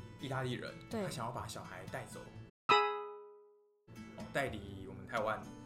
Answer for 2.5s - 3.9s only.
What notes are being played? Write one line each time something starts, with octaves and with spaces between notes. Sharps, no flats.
G#4 B5 D#6 E6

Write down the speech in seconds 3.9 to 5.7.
哦带离我们台湾，